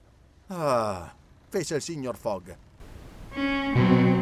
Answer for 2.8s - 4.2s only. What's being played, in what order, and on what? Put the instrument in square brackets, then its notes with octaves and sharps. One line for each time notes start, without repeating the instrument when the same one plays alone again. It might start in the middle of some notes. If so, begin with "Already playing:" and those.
[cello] C#4
[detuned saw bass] B2 [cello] F#3 C4